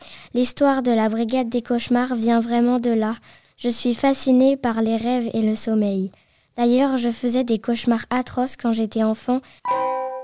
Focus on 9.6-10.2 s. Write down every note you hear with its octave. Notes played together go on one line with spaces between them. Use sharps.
C5 G5 B5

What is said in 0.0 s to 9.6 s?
L'histoire de la brigade des cauchemars vient vraiment de là. Je suis fascinée par les rêves et le sommeil. D'ailleurs, je faisais des cauchemars atroces quand j'étais enfant